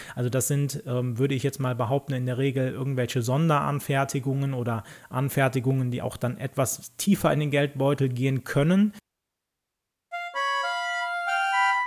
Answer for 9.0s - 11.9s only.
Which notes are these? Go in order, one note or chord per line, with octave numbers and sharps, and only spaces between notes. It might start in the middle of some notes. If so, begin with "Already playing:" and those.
F5
C#5 B5
F5
G5 F6
B5